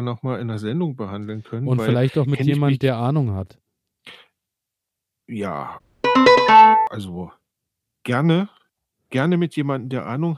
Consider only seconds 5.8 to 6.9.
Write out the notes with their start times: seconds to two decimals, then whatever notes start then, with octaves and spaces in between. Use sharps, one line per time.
6.04 B4
6.15 C4
6.26 B4
6.37 B4
6.48 A3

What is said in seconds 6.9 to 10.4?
also gerne, gerne mit jemandem, der Ahnung